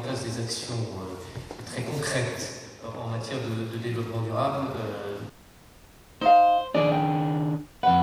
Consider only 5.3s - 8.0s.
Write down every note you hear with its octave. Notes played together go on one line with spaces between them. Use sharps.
D#4 C5 F5
D#3 D4 G#4 D5
G5
F2 B4 F#5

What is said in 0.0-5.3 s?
place des actions très concrètes en matière de, développement durable,